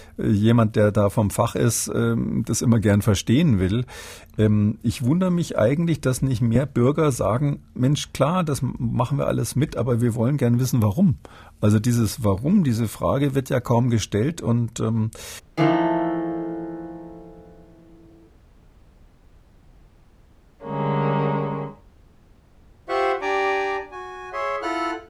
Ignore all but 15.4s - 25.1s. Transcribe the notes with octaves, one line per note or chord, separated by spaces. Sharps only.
E3 F3 A3 A#3 D#4 A4
D3 G3 G#3 A#3 C#4
F4 G4 C5 E5 F#5 C#6
D4 G4 D5 G#5 A#5 D6
F#4 G#5
G#4 C#5 E5 C6
E4 F4 A4 F#5 F6 F#6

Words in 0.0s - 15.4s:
jemand, der da vom Fach ist, äh, das immer gern verstehen will. Ähm, ich wundere mich eigentlich, dass nicht mehr Bürger sagen, Mensch, klar, das machen wir alles mit, aber wir wollen gern wissen, warum. Also dieses Warum, diese Frage wird ja kaum gestellt und ähm,